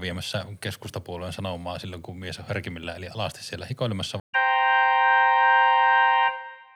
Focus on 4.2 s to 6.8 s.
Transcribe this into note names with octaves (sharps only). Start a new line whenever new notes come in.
C5 G5 A#5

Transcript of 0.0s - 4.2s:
viemässä keskustapuolueen sanomaa silloin, kun mies on herkimmillä eli alasti siellä hikoilemassa